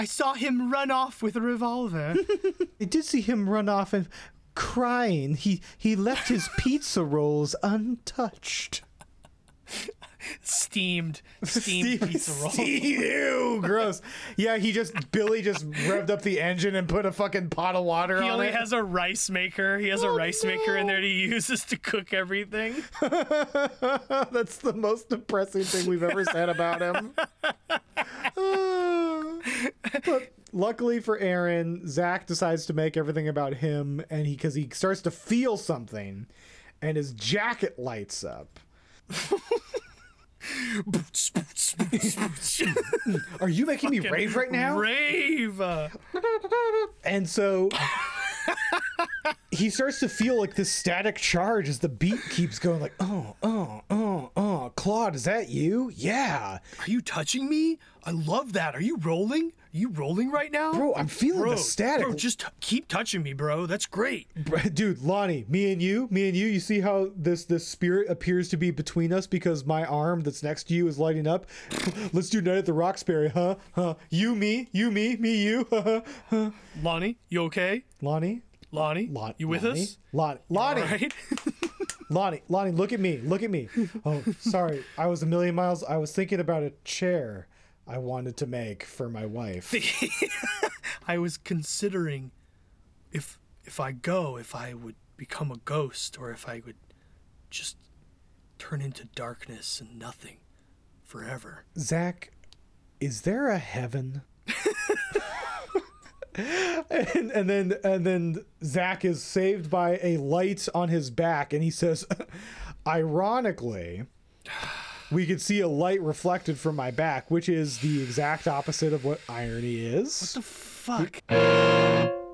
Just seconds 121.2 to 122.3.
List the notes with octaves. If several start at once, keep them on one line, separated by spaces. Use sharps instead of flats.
A#2 D#3 E3 F4 A#4 C5 C#5